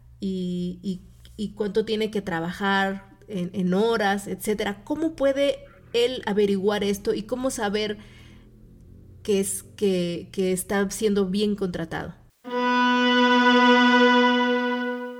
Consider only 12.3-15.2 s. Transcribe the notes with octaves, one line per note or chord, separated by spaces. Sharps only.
B3 B4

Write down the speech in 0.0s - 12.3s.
y, cuánto tiene que trabajar en, horas, etcétera. ¿Cómo puede él averiguar esto y cómo saber que, es, que, que está siendo bien contratado?